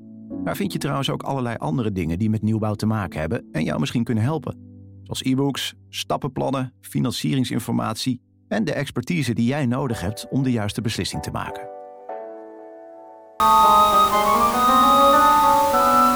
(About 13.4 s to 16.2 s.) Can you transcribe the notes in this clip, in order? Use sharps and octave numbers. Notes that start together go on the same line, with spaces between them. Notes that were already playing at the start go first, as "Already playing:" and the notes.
Already playing: A3 D#6
G#3
G3
G#3 C6
C#6
A#3
D6
B3 D#6
C4
C#4
C#4
D4
C#4
B3 E6